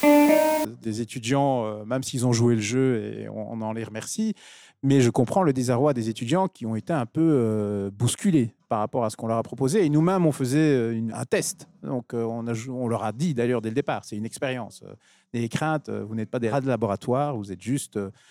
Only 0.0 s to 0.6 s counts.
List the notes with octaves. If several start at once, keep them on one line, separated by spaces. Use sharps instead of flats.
D4
D#4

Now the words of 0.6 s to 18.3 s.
des étudiants, euh, même s'ils ont joué le jeu et on, on en les remercie, mais je comprends le désarroi des étudiants qui ont été un peu euh, bousculés par rapport à ce qu'on leur a proposé. Et nous-mêmes, on faisait euh, un test. Donc, euh, on, on leur a dit d'ailleurs dès le départ, c'est une expérience. N'ayez crainte, euh, vous n'êtes pas des rats de laboratoire, vous êtes juste euh,